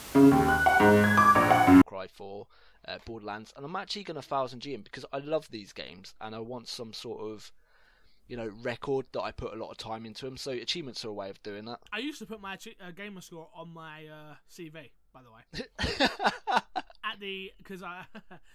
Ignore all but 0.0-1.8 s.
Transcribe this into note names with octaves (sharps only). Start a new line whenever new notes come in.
C#3
D#2
F#6
F#5
G#2
G#6
D6
A#1
F#5
F#2